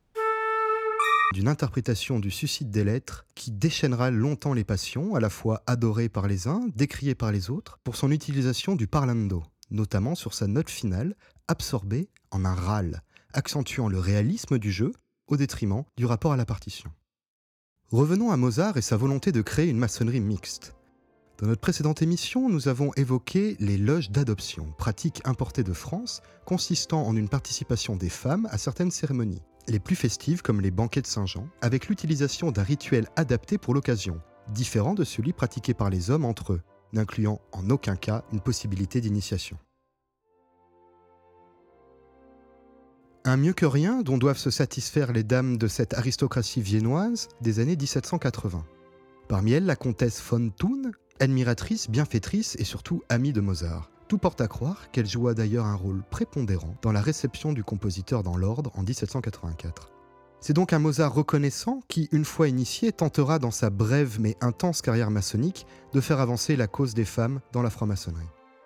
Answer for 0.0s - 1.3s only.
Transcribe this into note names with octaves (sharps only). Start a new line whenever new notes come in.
A4
D6 D#6 A#6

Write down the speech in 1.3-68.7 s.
d'une interprétation du suicide des lettres qui déchaînera longtemps les passions, à la fois adorées par les uns, décriées par les autres, pour son utilisation du parlando, notamment sur sa note finale, absorbée en un râle, accentuant le réalisme du jeu au détriment du rapport à la partition. Revenons à Mozart et sa volonté de créer une maçonnerie mixte. Dans notre précédente émission, nous avons évoqué les loges d'adoption, pratique importée de France, consistant en une participation des femmes à certaines cérémonies, les plus festives comme les banquets de Saint-Jean, avec l'utilisation d'un rituel adapté pour l'occasion, différent de celui pratiqué par les hommes entre eux, n'incluant en aucun cas une possibilité d'initiation. Un mieux que rien dont doivent se satisfaire les dames de cette aristocratie viennoise des années 1780. Parmi elles, la comtesse von Thun, admiratrice, bienfaitrice et surtout amie de Mozart. Tout porte à croire qu'elle joua d'ailleurs un rôle prépondérant dans la réception du compositeur dans l'ordre en 1784. C'est donc un Mozart reconnaissant qui, une fois initié, tentera dans sa brève mais intense carrière maçonnique de faire avancer la cause des femmes dans la franc-maçonnerie.